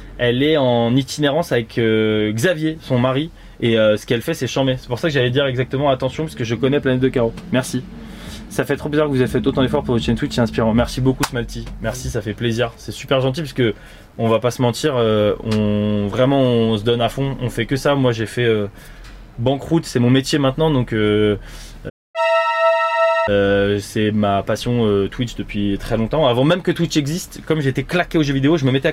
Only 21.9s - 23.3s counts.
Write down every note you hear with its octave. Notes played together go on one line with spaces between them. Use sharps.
E5 A#5 E6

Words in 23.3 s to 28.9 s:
c'est ma passion Twitch depuis très longtemps. Avant même que Twitch existe, comme j'étais claqué aux jeux vidéo, je me mettais à